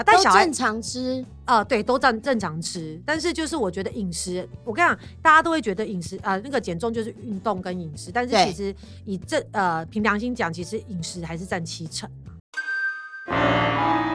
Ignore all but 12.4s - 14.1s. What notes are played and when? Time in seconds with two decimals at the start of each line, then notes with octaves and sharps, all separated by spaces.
12.54 D#6 G6
13.28 A#1 D#2 C#4 D4 F4
13.76 D#4 E4 G#5 B5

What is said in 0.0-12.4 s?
但小孩正常吃。呃，对，都正正常吃，但是就是我觉得饮食，我跟你讲，大家都会觉得饮食，呃，那个减重就是运动跟饮食，但是其实以这呃凭良心讲，其实饮食还是占七成。